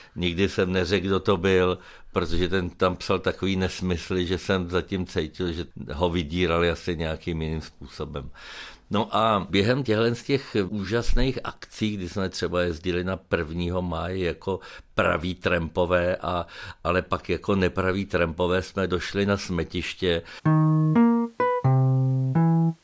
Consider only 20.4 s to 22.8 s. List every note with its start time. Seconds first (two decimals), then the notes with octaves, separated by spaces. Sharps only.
20.45 D#3
20.95 A#3
21.40 B4
21.64 C3
22.35 E3